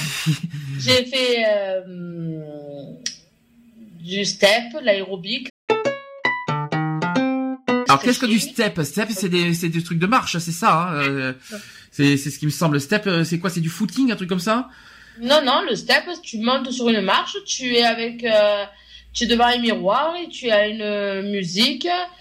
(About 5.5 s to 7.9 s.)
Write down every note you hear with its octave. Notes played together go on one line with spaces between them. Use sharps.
A4
C#5
B5
D3
D#3
F3
C4
B3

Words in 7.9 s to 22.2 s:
Alors qu'est-ce que du step? Step, c'est des, c'est des trucs de marche, c'est ça. Hein euh, c'est, c'est ce qui me semble. Step, euh, c'est quoi? C'est du footing, un truc comme ça? Non, non, le step, tu montes sur une marche, tu es avec, euh, tu es devant un miroir et tu as une musique